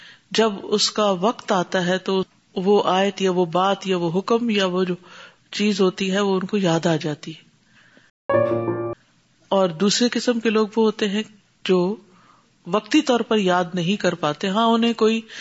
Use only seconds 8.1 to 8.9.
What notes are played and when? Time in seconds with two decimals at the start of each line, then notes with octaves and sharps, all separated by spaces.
8.29 C#5
8.33 A#2 D5
8.51 A#2
8.68 F3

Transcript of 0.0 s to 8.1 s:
جب اس کا وقت آتا ہے تو وہ آیت یا وہ بات یا وہ حکم یا وہ جو چیز ہوتی ہے وہ ان کو یاد آ جاتی ہے